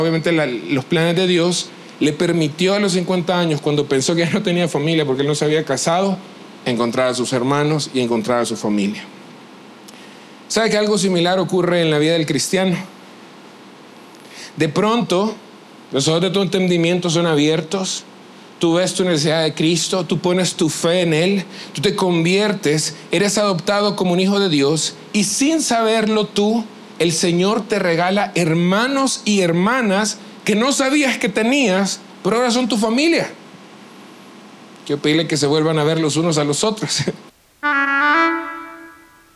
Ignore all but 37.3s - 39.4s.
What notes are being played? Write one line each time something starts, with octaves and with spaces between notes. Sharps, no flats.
D4
C#4
C#4
D4
E4